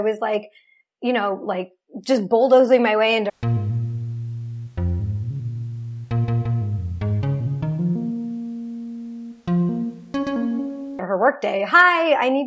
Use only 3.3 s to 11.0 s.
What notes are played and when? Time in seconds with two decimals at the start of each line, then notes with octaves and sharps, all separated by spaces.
3.43 A#2
3.57 G#2
3.70 A#2
4.78 F2
4.99 G#2
5.22 A#2
5.30 C#3
5.40 A#2
6.11 A#2
6.28 A#2
6.45 A#2
6.61 G#2
6.78 F2
7.01 G#2
7.23 C#3
7.40 A#2
7.46 C#3
7.62 D#3
7.79 F3
7.96 A#3
9.48 F3
9.69 A#3
10.14 C#4
10.27 C#4
10.36 A#3
10.59 C#4